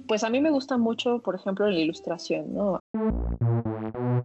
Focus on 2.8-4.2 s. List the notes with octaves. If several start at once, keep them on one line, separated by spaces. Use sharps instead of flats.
A3
A#1
A#2
A2
B2